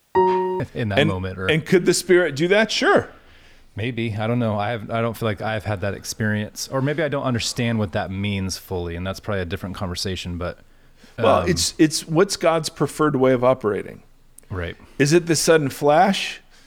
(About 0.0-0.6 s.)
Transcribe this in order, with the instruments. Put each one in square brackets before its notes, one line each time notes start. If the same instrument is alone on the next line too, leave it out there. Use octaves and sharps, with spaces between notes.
[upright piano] F#3 [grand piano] A#5